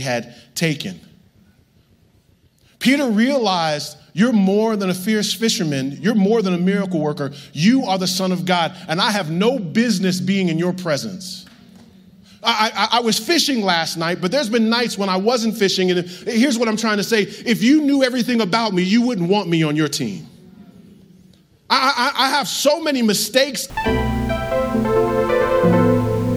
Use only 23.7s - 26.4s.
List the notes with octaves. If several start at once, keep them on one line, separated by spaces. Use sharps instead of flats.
A5
C2 B2 A3 G5 B5
E5 G5
C5 E5
B2 A3
A4 C5
F4 A4
A4 C5
A4 C5
B4 D5
A4 C5
C5
A2 F3 B3 B4
A4 C5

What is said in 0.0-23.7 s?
had taken. Peter realized you're more than a fierce fisherman. You're more than a miracle worker. You are the Son of God, and I have no business being in your presence. I, I, I, was fishing last night, but there's been nights when I wasn't fishing. And here's what I'm trying to say if you knew everything about me, you wouldn't want me on your team. I, I, I have so many mistakes